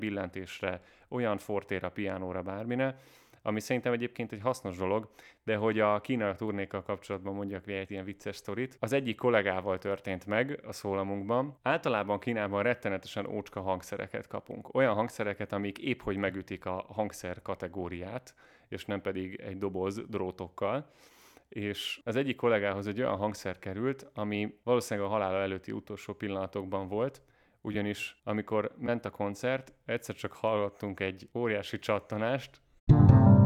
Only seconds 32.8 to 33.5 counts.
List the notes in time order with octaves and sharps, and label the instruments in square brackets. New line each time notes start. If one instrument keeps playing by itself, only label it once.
[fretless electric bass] A#2 D3
[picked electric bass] G2
[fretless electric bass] A2 C3
[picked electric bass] G3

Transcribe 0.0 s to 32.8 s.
billentésre, olyan fortéra, piánóra, bármine, ami szerintem egyébként egy hasznos dolog, de hogy a kínai turnékkal kapcsolatban mondjak még egy ilyen vicces sztorit. Az egyik kollégával történt meg a szólamunkban. Általában Kínában rettenetesen ócska hangszereket kapunk. Olyan hangszereket, amik épp hogy megütik a hangszer kategóriát, és nem pedig egy doboz drótokkal és az egyik kollégához egy olyan hangszer került, ami valószínűleg a halála előtti utolsó pillanatokban volt, ugyanis amikor ment a koncert, egyszer csak hallottunk egy óriási csattanást,